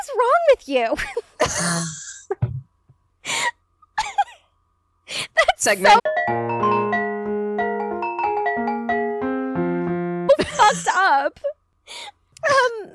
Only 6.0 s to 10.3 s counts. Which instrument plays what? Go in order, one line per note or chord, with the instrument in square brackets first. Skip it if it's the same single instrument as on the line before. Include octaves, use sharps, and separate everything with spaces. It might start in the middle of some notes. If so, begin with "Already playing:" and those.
[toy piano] D#5
F5
[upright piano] A#2 [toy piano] G#5
[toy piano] A#5
[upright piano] G#3 [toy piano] C6
[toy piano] A#5
[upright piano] G#3 [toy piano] F5
[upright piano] G#3
[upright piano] A#4 [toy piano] F5
[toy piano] G#5
[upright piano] F4
[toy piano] A#5
A#5
[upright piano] G#4 [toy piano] G#5
[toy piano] G#5
F5
[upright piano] A#3
[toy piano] G#5
[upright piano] G#4 [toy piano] F5
[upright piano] C4
F3
F3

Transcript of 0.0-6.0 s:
is wrong with you? Segment.